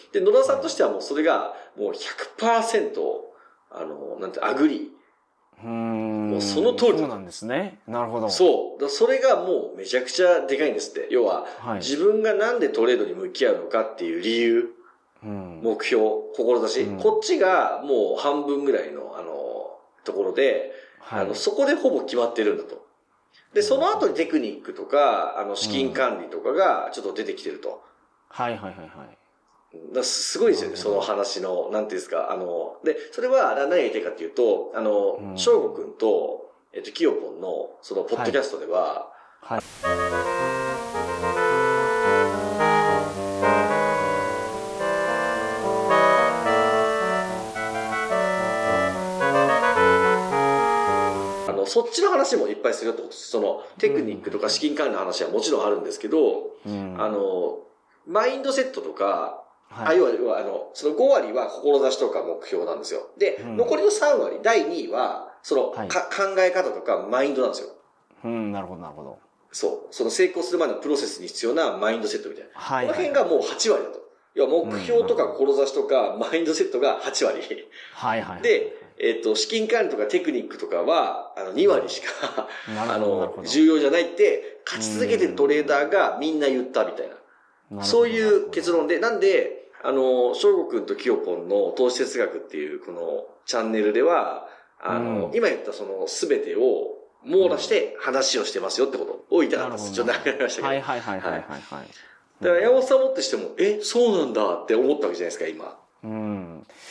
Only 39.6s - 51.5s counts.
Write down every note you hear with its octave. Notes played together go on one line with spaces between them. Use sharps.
F2 C#5 D#5
C#5 D#5
F3 B4 C#5
A#4 C5
C3
A#3
F2 G#4 A#4
A#4 C5
F3 A#4 C5
A4 B4
C3
A#3
G2
G#3
D#3 G#4 A#4
G2
G2
G#3 A#4 C5
D#3 B4 C#5
G2
A2
G3
E3 C5 D5
A#3
A2
G3
E3 C#5 D#5
A#3
A2 D5 E5
A3
F#3
A2
A2 E5 F#5
F5 G5
A3
E5 F#5
F#3 D5 E5
A2
F#2
F#3
C#3 B4 C#5
C5 D5
A#3 C#5 D#5
B4 C#5
F#2 A4 B4
F#3
C#3 G#4 A#4
A#3
G2
G3